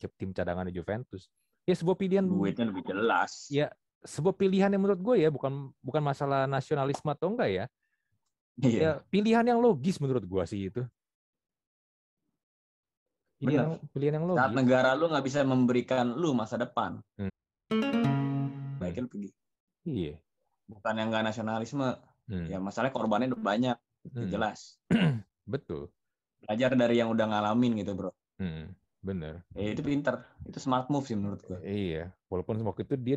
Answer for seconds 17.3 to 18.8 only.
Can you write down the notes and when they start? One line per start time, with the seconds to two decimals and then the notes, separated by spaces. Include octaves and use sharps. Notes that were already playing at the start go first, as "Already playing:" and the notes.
17.71 A3
17.82 C#4
17.93 A#3
18.04 C#3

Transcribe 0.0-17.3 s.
tim cadangan di Juventus. Ya sebuah pilihan duitnya lebih jelas. Ya sebuah pilihan yang menurut gue ya bukan bukan masalah nasionalisme atau enggak ya. Iya. ya pilihan yang logis menurut gue sih itu pilihan, pilihan yang logis saat negara lu nggak bisa memberikan lu masa depan hmm.